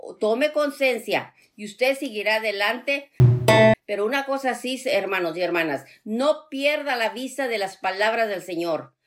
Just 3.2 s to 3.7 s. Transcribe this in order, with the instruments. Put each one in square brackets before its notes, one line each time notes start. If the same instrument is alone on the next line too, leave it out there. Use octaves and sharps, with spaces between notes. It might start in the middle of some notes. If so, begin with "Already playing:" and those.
Already playing: [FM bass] B2
[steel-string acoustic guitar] A3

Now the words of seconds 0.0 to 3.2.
Tome conciencia y usted seguirá adelante.